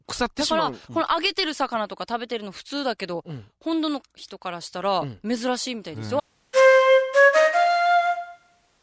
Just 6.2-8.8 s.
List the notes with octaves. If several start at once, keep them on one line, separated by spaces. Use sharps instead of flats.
C5
C#5
D#5
F5